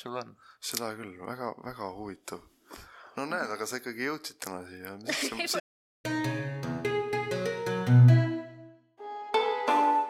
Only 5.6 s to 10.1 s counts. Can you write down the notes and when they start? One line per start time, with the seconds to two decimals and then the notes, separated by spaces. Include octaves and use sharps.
6.05 D#4
6.24 C#3
6.63 E2
6.85 G#4
7.13 G#4
7.31 F#3
7.46 A#4
7.66 F#3
7.87 B2
8.08 E4
9.00 G#4
9.34 G#4 A4 B4
9.68 D4 F4 G4 A5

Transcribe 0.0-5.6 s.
sul on. seda küll, väga, väga huvitav. no näed, aga sa ikkagi jõudsid täna siia sisse,